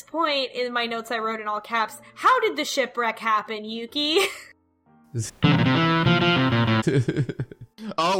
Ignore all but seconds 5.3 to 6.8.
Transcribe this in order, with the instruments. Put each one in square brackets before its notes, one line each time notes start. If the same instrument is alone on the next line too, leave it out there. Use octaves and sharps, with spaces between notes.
[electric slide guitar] D3 [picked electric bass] E3 G3 C4
[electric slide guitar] C3
A#2
C3
E3
[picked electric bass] C3 E3 A#3 [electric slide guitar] F3
[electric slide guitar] F3
C3
A#2
A2